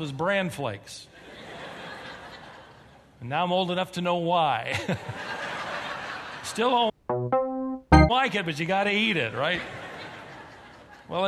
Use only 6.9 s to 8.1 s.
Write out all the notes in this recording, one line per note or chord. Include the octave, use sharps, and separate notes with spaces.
B2
C4
D2 F3 D#4 G5 C7